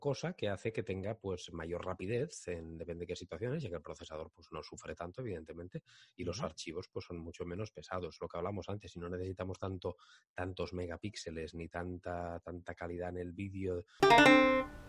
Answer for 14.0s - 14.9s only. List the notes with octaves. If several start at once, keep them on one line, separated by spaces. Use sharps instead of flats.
G4
A#3
D4
C4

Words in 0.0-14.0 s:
cosa que hace que tenga pues mayor rapidez en depende de qué situaciones, ya que el procesador pues no sufre tanto, evidentemente, y los archivos pues son mucho menos pesados. Lo que hablamos antes, si no necesitamos tanto, tantos megapíxeles ni tanta, tanta calidad en el vídeo